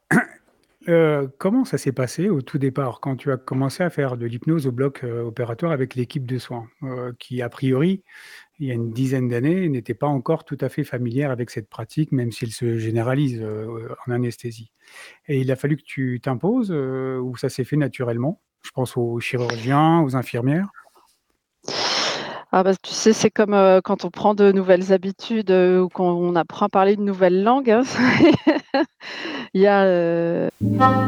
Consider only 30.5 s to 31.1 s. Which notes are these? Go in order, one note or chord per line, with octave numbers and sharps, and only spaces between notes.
A2 G3 D4
C4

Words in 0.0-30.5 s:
Euh, comment ça s'est passé au tout départ quand tu as commencé à faire de l'hypnose au bloc opératoire avec l'équipe de soins, qui a priori il y a une dizaine d'années, n'était pas encore tout à fait familière avec cette pratique, même si elle se généralise euh, en anesthésie? Et il a fallu que tu t'imposes, euh, ou ça s'est fait naturellement? Je pense aux chirurgiens, aux infirmières? Ah bah, tu sais, c'est comme euh, quand on prend de nouvelles habitudes ou qu'on apprend à parler une nouvelle langue. Hein. il y a,